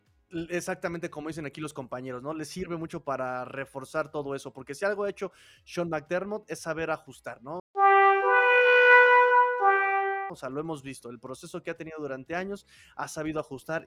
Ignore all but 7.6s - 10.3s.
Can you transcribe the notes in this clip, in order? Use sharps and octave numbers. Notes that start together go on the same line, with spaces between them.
G4
B4
G4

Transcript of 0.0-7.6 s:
exactamente como dicen aquí los compañeros, ¿no? Les sirve mucho para reforzar todo eso, porque si algo ha hecho Sean McDermott es saber ajustar, ¿no?